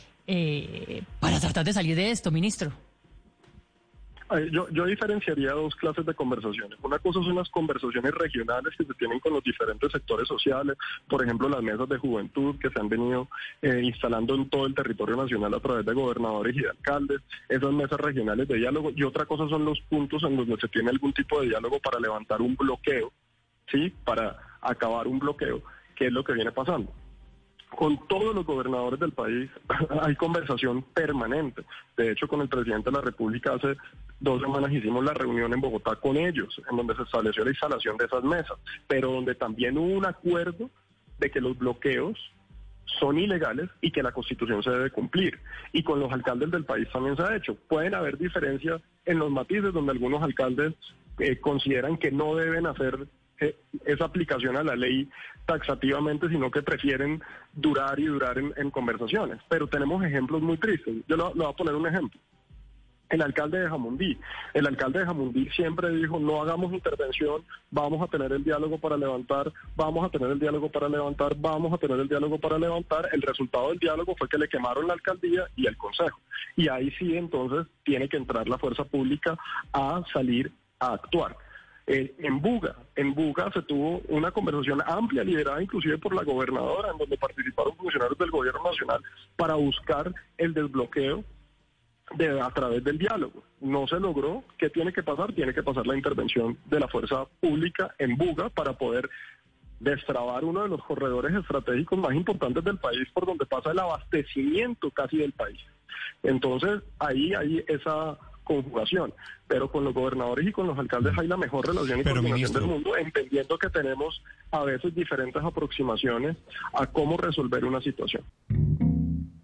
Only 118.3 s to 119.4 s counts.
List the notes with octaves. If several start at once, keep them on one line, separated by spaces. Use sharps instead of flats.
G#1 D2
D#1 E3 A#3 C4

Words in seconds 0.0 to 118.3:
eh, para tratar de salir de esto, ministro? Yo, yo diferenciaría dos clases de conversaciones. Una cosa son las conversaciones regionales que se tienen con los diferentes sectores sociales, por ejemplo, las mesas de juventud que se han venido eh, instalando en todo el territorio nacional a través de gobernadores y de alcaldes, esas mesas regionales de diálogo. Y otra cosa son los puntos en donde se tiene algún tipo de diálogo para levantar un bloqueo, ¿sí? Para acabar un bloqueo, que es lo que viene pasando con todos los gobernadores del país hay conversación permanente. De hecho, con el presidente de la República hace dos semanas hicimos la reunión en Bogotá con ellos, en donde se estableció la instalación de esas mesas, pero donde también hubo un acuerdo de que los bloqueos son ilegales y que la constitución se debe cumplir. Y con los alcaldes del país también se ha hecho. Pueden haber diferencias en los matices donde algunos alcaldes eh, consideran que no deben hacer eh, esa aplicación a la ley taxativamente, sino que prefieren durar y durar en, conversaciones. Pero tenemos ejemplos muy tristes. Yo le voy a poner un ejemplo el alcalde de Jamundí. El alcalde de Jamundí siempre dijo, no hagamos intervención, vamos a tener el diálogo para levantar, vamos a tener el diálogo para levantar, vamos a tener el diálogo para levantar. El resultado del diálogo fue que le quemaron la alcaldía y el consejo. Y ahí sí entonces tiene que entrar la fuerza pública a salir a actuar. Eh, en Buga, en Buga se tuvo una conversación amplia, liderada inclusive por la gobernadora, en donde participaron funcionarios del gobierno nacional para buscar el desbloqueo de, a través del diálogo. No se logró. ¿Qué tiene que pasar? Tiene que pasar la intervención de la fuerza pública en Buga para poder destrabar uno de los corredores estratégicos más importantes del país por donde pasa el abastecimiento casi del país. Entonces, ahí hay esa conjugación, pero con los gobernadores y con los alcaldes hay la mejor relación y coordinación del mundo, entendiendo que tenemos a veces diferentes aproximaciones a cómo resolver una situación.